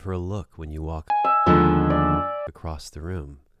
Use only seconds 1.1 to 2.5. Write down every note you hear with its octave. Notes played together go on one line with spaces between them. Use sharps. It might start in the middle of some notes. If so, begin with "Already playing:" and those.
Already playing: G#5
E5
D#2 D3 F3 G#3 B3 E5
D5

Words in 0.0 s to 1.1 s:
her a look when you walk